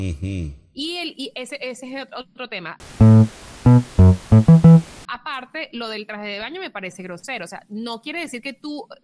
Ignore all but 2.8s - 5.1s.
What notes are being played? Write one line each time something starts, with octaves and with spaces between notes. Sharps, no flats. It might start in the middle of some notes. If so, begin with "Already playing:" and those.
A2
B2
F#2
A2
E3
E3